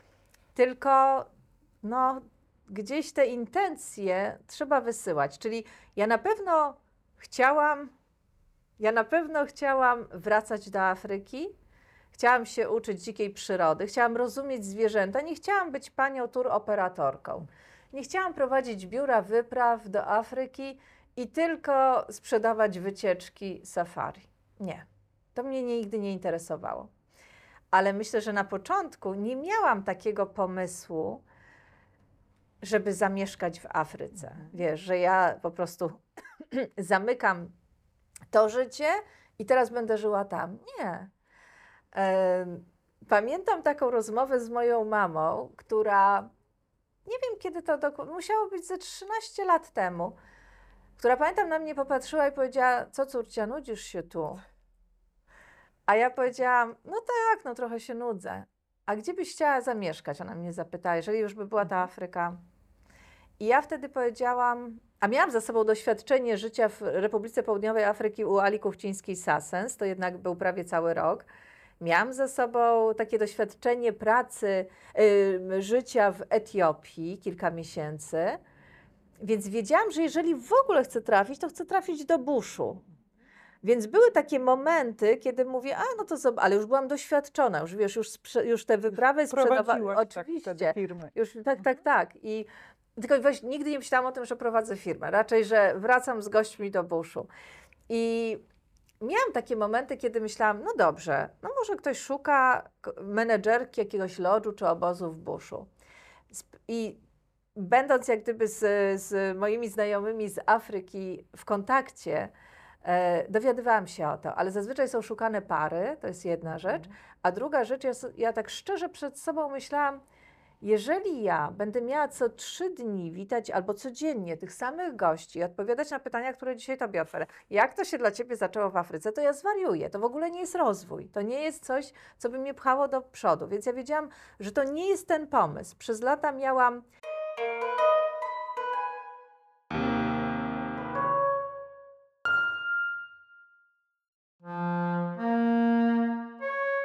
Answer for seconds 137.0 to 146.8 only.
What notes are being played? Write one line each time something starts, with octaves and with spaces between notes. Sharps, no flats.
D#5
A#3
B4
D#5
B5
B4
G#5
D#2 C3
B4
C#5
F6
F3
A#3
C#5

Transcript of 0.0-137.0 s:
tylko no, gdzieś te intencje trzeba wysyłać. Czyli ja na pewno chciałam, ja na pewno chciałam wracać do Afryki, chciałam się uczyć dzikiej przyrody, chciałam rozumieć zwierzęta, nie chciałam być panią tur operatorką. Nie chciałam prowadzić biura wypraw do Afryki i tylko sprzedawać wycieczki safari. Nie. To mnie nigdy nie interesowało. Ale myślę, że na początku nie miałam takiego pomysłu, żeby zamieszkać w Afryce. Wiesz, że ja po prostu zamykam to życie i teraz będę żyła tam. Nie. Pamiętam taką rozmowę z moją mamą, która nie wiem kiedy to dokładnie, musiało być ze 13 lat temu, która pamiętam na mnie popatrzyła i powiedziała: Co córcia, nudzisz się tu? A ja powiedziałam: No tak, no trochę się nudzę. A gdzie byś chciała zamieszkać? Ona mnie zapytała, jeżeli już by była ta Afryka. I ja wtedy powiedziałam, a miałam za sobą doświadczenie życia w Republice Południowej Afryki u Ali Kuchcińskiej Sassens, to jednak był prawie cały rok. Miałam za sobą takie doświadczenie pracy, y, życia w Etiopii kilka miesięcy, więc wiedziałam, że jeżeli w ogóle chcę trafić, to chcę trafić do buszu. Więc były takie momenty, kiedy mówię, a no to zobacz, ale już byłam doświadczona, już wiesz, już, sprze- już te wyprawy sprzedawałam. Tak Oczywiście. wtedy firmę. Już tak, tak, tak. I tylko weź, nigdy nie myślałam o tym, że prowadzę firmę. Raczej, że wracam z gośćmi do buszu. I miałam takie momenty, kiedy myślałam, no dobrze, no może ktoś szuka menedżerki jakiegoś lodżu czy obozu w buszu. I będąc jak gdyby z, z moimi znajomymi z Afryki w kontakcie, e, dowiadywałam się o to, ale zazwyczaj są szukane pary, to jest jedna rzecz, a druga rzecz, ja, ja tak szczerze przed sobą myślałam, jeżeli ja będę miała co trzy dni witać albo codziennie tych samych gości i odpowiadać na pytania, które dzisiaj Tobie otworzę, jak to się dla Ciebie zaczęło w Afryce, to ja zwariuję. To w ogóle nie jest rozwój. To nie jest coś, co by mnie pchało do przodu. Więc ja wiedziałam, że to nie jest ten pomysł. Przez lata miałam